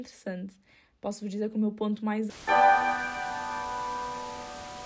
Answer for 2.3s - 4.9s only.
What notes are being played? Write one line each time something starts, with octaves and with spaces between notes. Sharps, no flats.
B3 D5 G5 A5